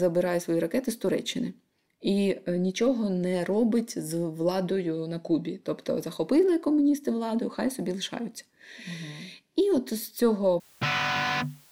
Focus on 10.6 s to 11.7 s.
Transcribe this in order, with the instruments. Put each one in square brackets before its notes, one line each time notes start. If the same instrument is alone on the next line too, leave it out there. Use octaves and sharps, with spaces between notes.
[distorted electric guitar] D3 B3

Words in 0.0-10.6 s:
забирає свої ракети з Туреччини. і е, нічого не робить з владою на Кубі. Тобто захопили комуністи владу, хай собі лишаються. Угу. І от з цього